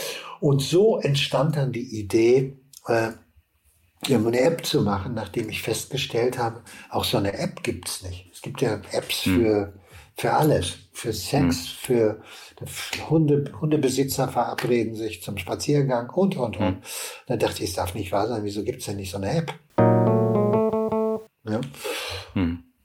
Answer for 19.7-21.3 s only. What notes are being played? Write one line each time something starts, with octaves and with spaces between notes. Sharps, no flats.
A#2 F#3 D#4
A3
G#3
A3
A3
A3